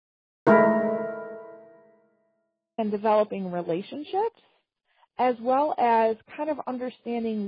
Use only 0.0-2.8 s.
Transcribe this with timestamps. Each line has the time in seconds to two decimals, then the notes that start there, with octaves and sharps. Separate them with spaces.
0.47 G#3 A3 E4 A#4